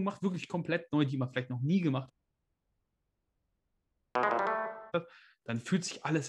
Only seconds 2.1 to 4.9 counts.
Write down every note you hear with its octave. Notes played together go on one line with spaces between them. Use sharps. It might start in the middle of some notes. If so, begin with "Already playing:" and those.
B2
G#3
A#2
G3
A3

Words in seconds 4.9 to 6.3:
hat, dann fühlt sich alles